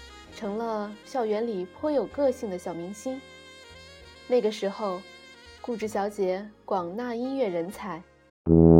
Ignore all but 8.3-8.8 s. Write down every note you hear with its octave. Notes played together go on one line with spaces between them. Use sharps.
E2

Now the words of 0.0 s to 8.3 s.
成了校园里颇有个性的小明星。那个时候，固执小姐广纳音乐人才，